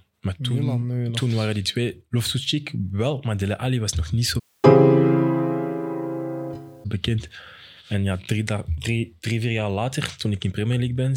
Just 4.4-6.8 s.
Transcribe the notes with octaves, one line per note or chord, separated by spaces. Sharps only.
C#3 E3 C4 E4 G4 G#4